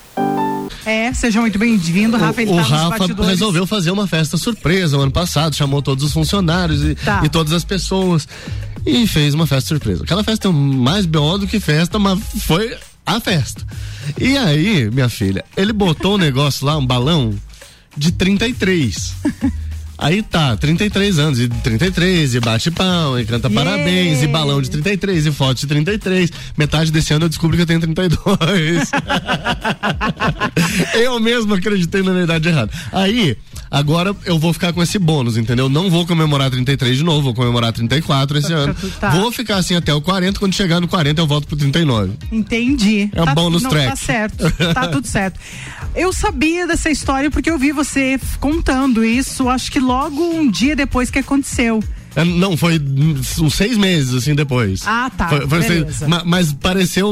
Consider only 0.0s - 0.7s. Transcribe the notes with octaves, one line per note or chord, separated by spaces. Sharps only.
D3 G3 B3 G5
A5